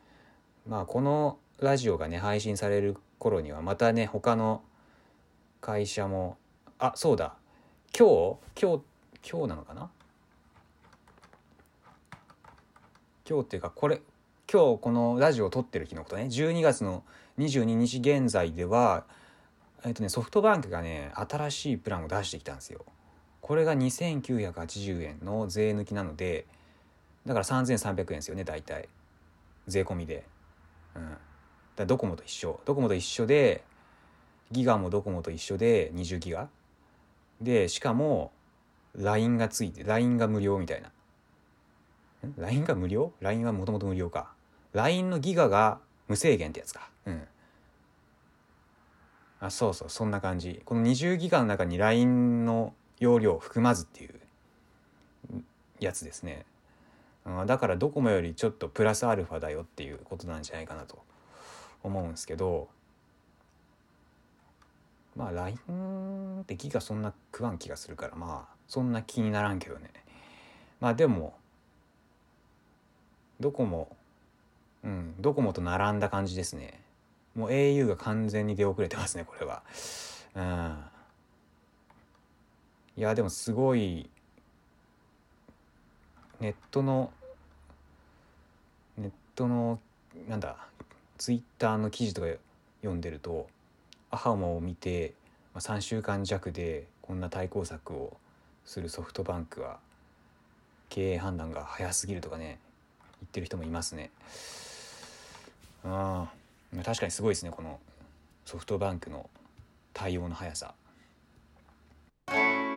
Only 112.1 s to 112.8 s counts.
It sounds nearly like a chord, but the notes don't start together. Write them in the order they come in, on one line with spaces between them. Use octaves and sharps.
F#4 C#4 A3 E4